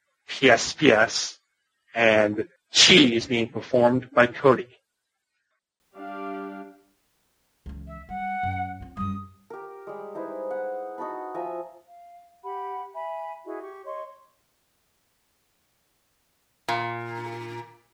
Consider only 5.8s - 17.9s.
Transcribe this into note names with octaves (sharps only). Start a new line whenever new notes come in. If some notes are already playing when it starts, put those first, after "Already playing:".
G3 D4 G4 F5
C#2 E3
E5
G3 F#5
F#2
C4 F4
F#2 G3 D#6
G4 A#4
G3 G#3
D#4 E4 B4 C5
F#5
D#4 F#4 A5 B5
F3 E5 G#5 A#5
F5
G4 F#5 B5
E5 G#5 B5
E4 F#4 G#4 D#5
G4 C#6
C#5 D#5 C6 C#6
A#2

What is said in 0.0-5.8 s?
PS PS, and Chi is being performed by Cody.